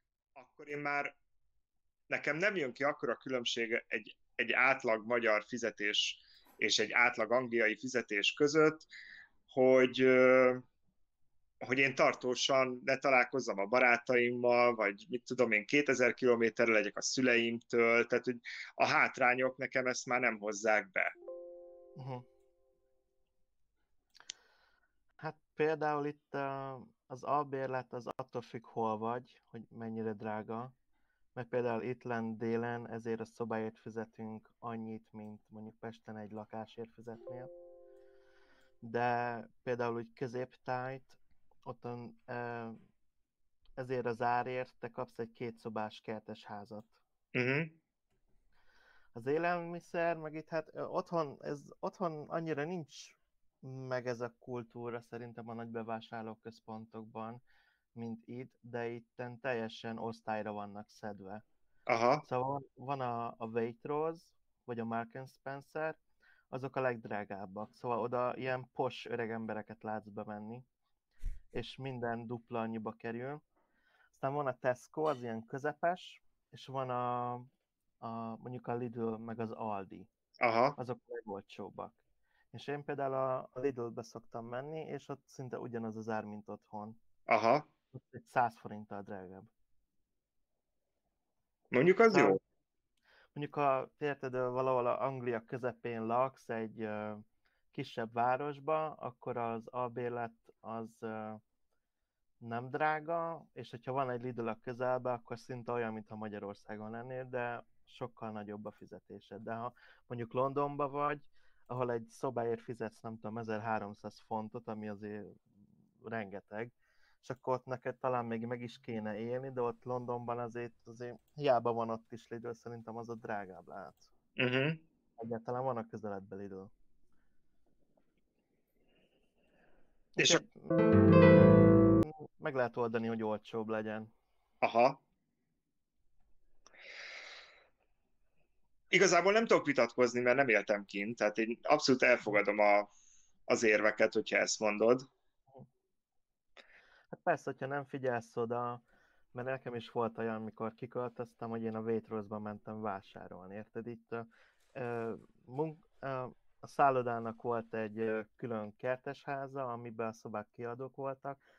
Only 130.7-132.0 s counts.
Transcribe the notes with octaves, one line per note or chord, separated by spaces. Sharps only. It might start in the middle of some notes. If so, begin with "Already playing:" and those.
Already playing: E3 C5 E5
A3
G2
E3 C5
A3 B4
A1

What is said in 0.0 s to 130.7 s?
akkor én már, nekem nem jön ki akkora különbség egy, egy átlag magyar fizetés és egy átlag angliai fizetés között, hogy, hogy én tartósan ne találkozzam a barátaimmal, vagy mit tudom én, 2000 kilométerre legyek a szüleimtől, tehát hogy a hátrányok nekem ezt már nem hozzák be. Uh-huh. Hát például itt az albérlet az attól függ, hol vagy, hogy mennyire drága, mert például itt lent délen ezért a szobáért fizetünk annyit, mint mondjuk Pesten egy lakásért fizetnél. De például úgy középtájt ott ezért az árért te kapsz egy kétszobás kertes házat. Uh-huh. Az élelmiszer, meg itt hát otthon, ez, otthon annyira nincs meg ez a kultúra szerintem a nagy bevásárlóközpontokban, mint itt, de itt teljesen osztályra vannak szedve. Aha. Szóval van a, a Waitrose, vagy a Mark Spencer, azok a legdrágábbak. Szóval oda ilyen pos öreg embereket látsz bemenni és minden dupla annyiba kerül. Aztán van a Tesco, az ilyen közepes, és van a, a mondjuk a Lidl, meg az Aldi. Aha. Azok a legolcsóbbak. És én például a Lidl-be szoktam menni, és ott szinte ugyanaz az ár, mint otthon. Aha. Ott egy 100 forinttal drágább. Mondjuk az szóval, jó. Mondjuk, ha érted, valahol a Anglia közepén laksz egy kisebb városba, akkor az albérlet az nem drága, és hogyha van egy Lidl a közelbe, akkor szinte olyan, mintha Magyarországon lennél, de sokkal nagyobb a fizetésed. De ha mondjuk Londonba vagy, ahol egy szobáért fizetsz, nem tudom, 1300 fontot, ami azért rengeteg, és akkor ott neked talán még meg is kéne élni, de ott Londonban azért, azért hiába van ott is Lidl, szerintem az a drágább lehet. Uh-huh. Egyáltalán van a közeledben Lidl. És a...